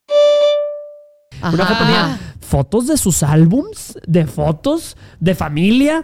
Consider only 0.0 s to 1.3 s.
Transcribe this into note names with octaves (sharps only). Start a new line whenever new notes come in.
D5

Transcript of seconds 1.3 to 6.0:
Una foto mía. Fotos de sus álbums, de fotos, de familia.